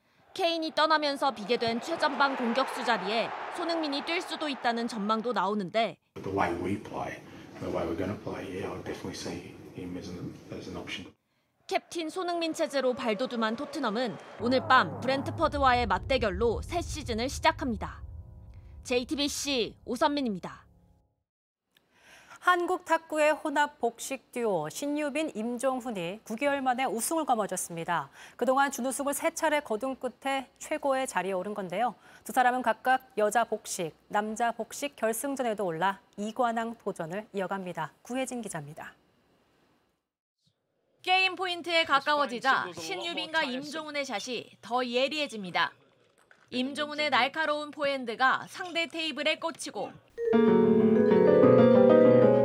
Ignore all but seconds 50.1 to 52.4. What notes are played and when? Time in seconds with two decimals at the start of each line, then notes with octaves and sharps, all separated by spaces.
50.18 A#4
50.25 A4
50.33 A#3 G#4
50.48 F#3
50.64 A2
50.80 A2
50.95 B3 G#4
51.06 A4
51.11 F#3
51.16 B4
51.25 D4 C5
51.34 B4
51.43 B2 C5
51.53 B4
51.58 A#3 C5
51.71 G3 B4
51.89 D#4 B4
52.01 B4
52.05 B2
52.11 C5
52.22 G#3 C#5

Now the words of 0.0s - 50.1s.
케인이 떠나면서 비게 된 최전방 공격수 자리에 손흥민이 뛸 수도 있다는 전망도 나오는데 The way we play, the way we're going to play, yeah, I definitely see him as an, as an option. 캡틴 손흥민 체제로 발돋움한 토트넘은 오늘 밤 브렌트퍼드와의 맞대결로 새 시즌을 시작합니다. JTBC 오선민입니다. 한국 탁구의 혼합 복식 듀오 신유빈, 임종훈이 9개월 만에 우승을 거머쥐었습니다. 그동안 준우승을 세 차례 거둔 끝에 최고의 자리에 오른 건데요. 두 사람은 각각 여자 복식, 남자 복식 결승전에도 올라 이관왕 도전을 이어갑니다. 구혜진 기자입니다. 게임 포인트에 가까워지자 신유빈과 임종훈의 샷이 더 예리해집니다. 임종훈의 날카로운 포핸드가 상대 테이블에 꽂히고